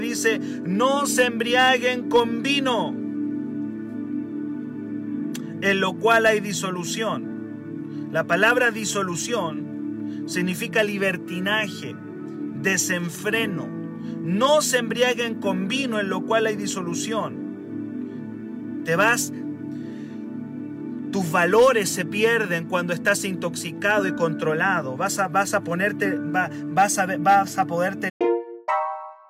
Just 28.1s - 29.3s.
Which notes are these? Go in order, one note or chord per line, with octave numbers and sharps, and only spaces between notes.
F4 A#4
D#5 G5 A#5 B5 C#6 E6